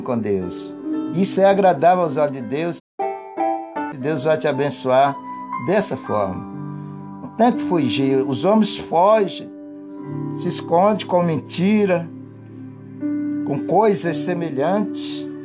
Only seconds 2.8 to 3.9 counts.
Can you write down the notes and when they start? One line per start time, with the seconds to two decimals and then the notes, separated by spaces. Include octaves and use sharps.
2.99 G4 A4 E5 G5
3.37 E4 A4 E5 G5
3.76 D4 A4 D5 A5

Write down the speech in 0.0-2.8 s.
com Deus. Isso é agradável aos olhos de Deus